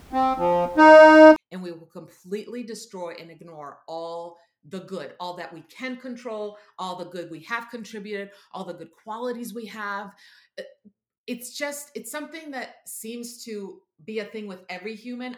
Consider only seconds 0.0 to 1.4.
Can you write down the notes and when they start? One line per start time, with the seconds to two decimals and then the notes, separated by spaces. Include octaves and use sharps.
0.13 C4
0.38 F3
0.77 D#4